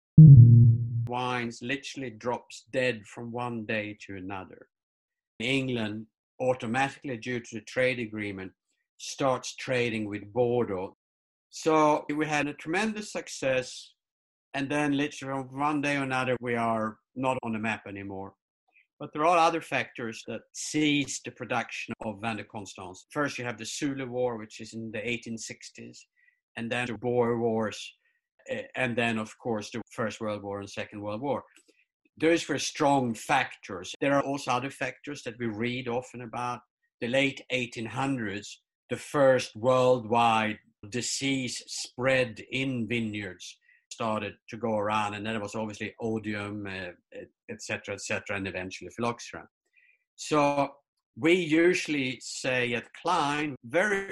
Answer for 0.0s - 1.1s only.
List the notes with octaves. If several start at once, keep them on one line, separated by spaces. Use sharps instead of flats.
D#3
C#3
A#2